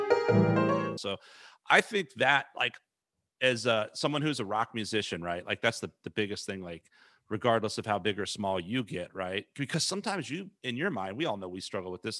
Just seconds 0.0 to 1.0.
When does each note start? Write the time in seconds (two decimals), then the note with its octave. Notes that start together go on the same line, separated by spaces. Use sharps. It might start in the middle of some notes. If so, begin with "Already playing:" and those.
Already playing: G4 G#4
0.10 A#4
0.28 A2 E3 G3 A#4
0.56 C5
0.69 C#5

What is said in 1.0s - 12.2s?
So I think that like as uh someone who's a rock musician, right? Like that's the the biggest thing like regardless of how big or small you get, right? Because sometimes you, in your mind, we all know we struggle with this.